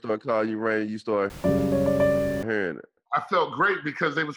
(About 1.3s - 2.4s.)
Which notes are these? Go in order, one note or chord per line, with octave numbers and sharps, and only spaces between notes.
F#2 C#3 G3 D5
D5
C#5
D5
D5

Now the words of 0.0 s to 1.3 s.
yeah. start calling you Rain? You start